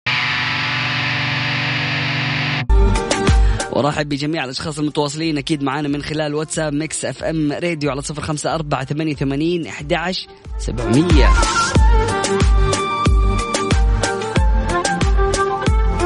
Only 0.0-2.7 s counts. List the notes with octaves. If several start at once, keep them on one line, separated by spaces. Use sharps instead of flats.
B2 D3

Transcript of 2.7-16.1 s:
ورحب بجميع الأشخاص المتواصلين. أكيد معنا من خلال واتساب Mix FM Radio على صفر خمسة أربعة ثمانية ثمانين احدى عشر سبعمئه